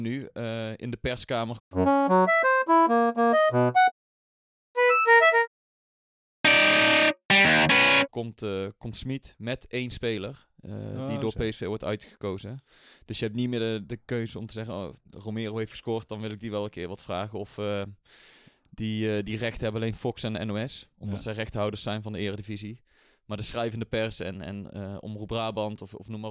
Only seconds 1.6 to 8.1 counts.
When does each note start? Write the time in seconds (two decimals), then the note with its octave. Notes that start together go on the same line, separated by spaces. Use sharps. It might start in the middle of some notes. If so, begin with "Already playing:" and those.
1.74 F#2
1.86 C#4
2.08 F#3
2.27 E5
2.43 C5
2.68 E4
2.88 A#3
3.17 A#3
3.32 D#5
3.52 B2
3.75 F#5
4.77 B4
4.90 E6
5.07 A#4
5.22 E5
5.33 A#4
6.45 D#4 D5
7.31 G3
7.45 D#2
7.70 C#4 B4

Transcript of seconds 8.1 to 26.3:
komt, eh komt Smit met één speler eh, Oh, die door. PSV wordt uitgekozen. Dus je hebt niet meer de, de keuze om te zeggen, oh, Romero heeft gescoord, dan wil ik die wel een keer wat vragen. Of die, die rechten hebben alleen Fox en NOS, omdat Ja. zij rechtenhouders zijn van de eredivisie. Maar de schrijvende pers en, en Omroep Brabant of, of noem maar